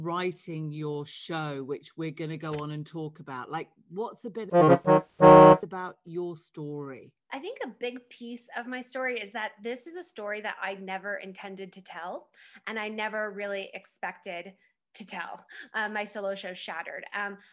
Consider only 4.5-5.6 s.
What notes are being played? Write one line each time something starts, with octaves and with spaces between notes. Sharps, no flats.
F3
D#3
C#3 F3
D#3 F#3
D#3 F#3